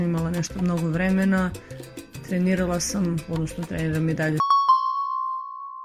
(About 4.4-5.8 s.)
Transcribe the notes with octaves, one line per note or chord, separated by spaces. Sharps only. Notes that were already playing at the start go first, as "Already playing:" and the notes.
Already playing: C#6
C#6
C6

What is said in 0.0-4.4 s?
imala nešto mnogo vremena, trenirala sam, odnosno treniram i dalje